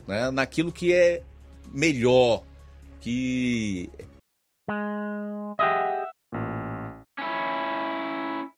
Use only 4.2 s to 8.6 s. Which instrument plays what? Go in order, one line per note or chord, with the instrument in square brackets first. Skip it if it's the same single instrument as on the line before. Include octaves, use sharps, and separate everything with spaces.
[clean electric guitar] G#3
[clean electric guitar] G4 G#4 D#5 [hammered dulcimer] E5 F#5
[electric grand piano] A1 A#2
[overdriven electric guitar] C#4 E4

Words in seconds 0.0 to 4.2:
né, naquilo que é melhor, que